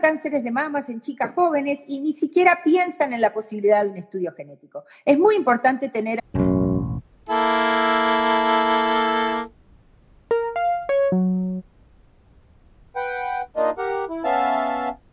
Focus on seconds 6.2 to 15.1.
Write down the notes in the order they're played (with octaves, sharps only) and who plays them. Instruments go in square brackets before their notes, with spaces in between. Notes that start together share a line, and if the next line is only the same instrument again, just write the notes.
[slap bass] E1 A1 [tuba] F#2
[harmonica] A#3 E4 A4
[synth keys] A#4
F5
C#5
F#3
[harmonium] B4 F#5 G5
A#3 D4 D#4 F4 D#5
G4 A#4 F#5
E4
B3 C#4 E5 F5 A5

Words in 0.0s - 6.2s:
cánceres de mamas en chicas jóvenes y ni siquiera piensan en la posibilidad de un estudio genético. Es muy importante tener